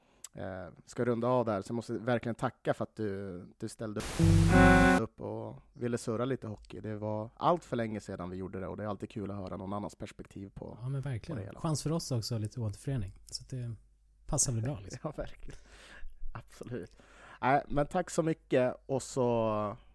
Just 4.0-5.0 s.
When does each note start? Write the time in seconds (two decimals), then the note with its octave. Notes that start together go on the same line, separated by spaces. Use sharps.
4.19 G1 E3
4.50 F#3 C4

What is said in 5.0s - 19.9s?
upp och ville surra lite hockey. Det var allt för länge sedan vi gjorde det och det är alltid kul att höra någon annans perspektiv på. Ja, men det verkligen. hela. Chans för oss också, lite återförening. Så det passar väl bra liksom. Ja, verkligen. Absolut. Nej, men tack så mycket och så